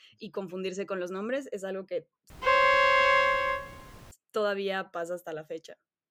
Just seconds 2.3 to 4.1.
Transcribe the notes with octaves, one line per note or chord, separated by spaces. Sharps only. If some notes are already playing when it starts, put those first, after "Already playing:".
C5 C#5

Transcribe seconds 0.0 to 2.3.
y confundirse con los nombres, es algo que